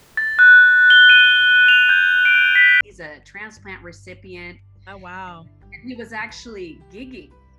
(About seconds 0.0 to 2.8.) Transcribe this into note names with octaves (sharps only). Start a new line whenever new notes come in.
A6
F#6
G7
D#7
F7
G6
D7
B6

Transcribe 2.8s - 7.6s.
He's a transplant recipient. Oh, wow. and he was actually gigging.